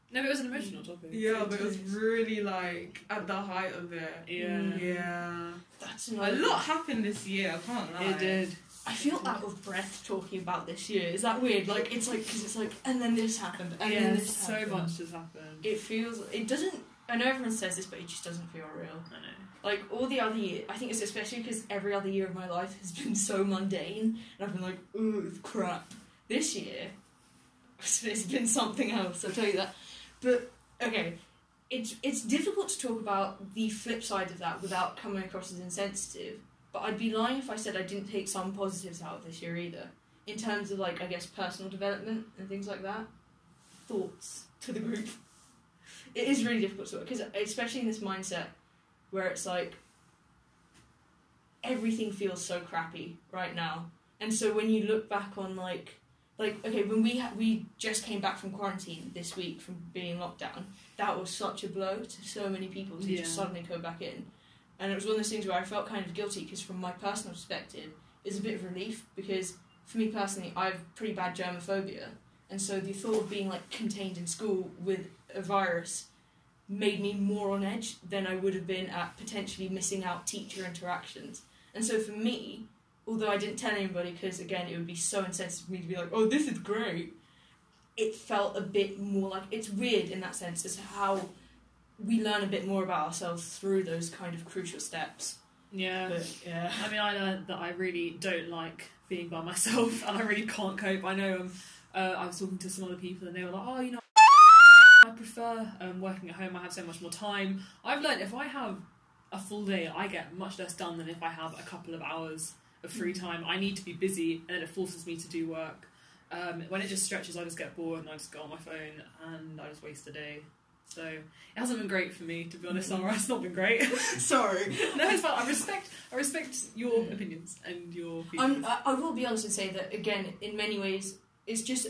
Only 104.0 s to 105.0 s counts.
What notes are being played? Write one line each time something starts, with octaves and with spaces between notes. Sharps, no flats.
A5
C#6
D6
D#6
E6
F6
F#6